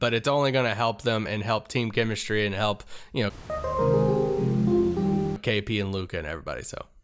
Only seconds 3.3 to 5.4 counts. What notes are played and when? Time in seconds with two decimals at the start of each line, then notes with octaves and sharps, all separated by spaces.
3.49 D2 D#5
3.64 C5
3.79 C3 D#3 G#3 A#4
3.93 G#4
4.08 C2 G4
4.38 C3 F3 G#3
4.67 F2 F4
4.97 D#3 G3 G4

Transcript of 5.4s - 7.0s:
KP and Luka and everybody. So